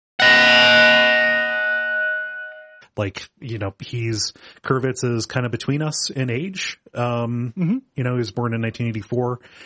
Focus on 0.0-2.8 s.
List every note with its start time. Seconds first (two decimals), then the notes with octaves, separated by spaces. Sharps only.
0.20 D#5 F#5